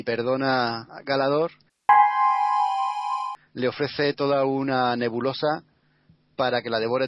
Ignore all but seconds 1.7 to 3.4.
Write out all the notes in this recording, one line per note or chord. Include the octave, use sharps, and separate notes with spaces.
G5 G#5 B5 C6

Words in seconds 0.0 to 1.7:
perdona a Galador,